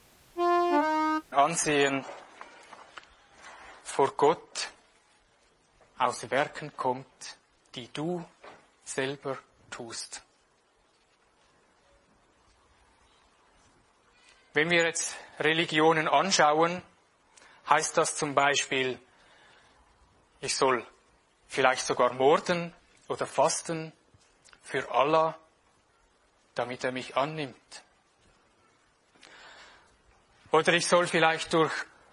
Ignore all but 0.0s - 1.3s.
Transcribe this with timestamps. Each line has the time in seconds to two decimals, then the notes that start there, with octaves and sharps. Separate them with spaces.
0.38 F4
0.71 D4
0.79 D#4